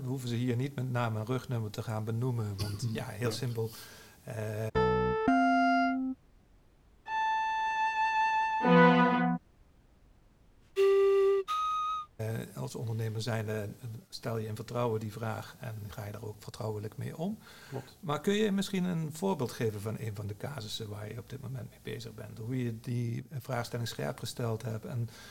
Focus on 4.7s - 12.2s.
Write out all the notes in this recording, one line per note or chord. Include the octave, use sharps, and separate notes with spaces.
B1 A4
C4 F5
A5
F3 B3
G4
D#6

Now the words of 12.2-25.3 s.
als ondernemer zijnde stel je in vertrouwen die vraag en ga je daar ook vertrouwelijk mee om. Klopt. Maar kun je misschien een voorbeeld geven van een van de casussen waar je op dit moment mee bezig bent? Hoe je die vraagstelling scherp gesteld hebt en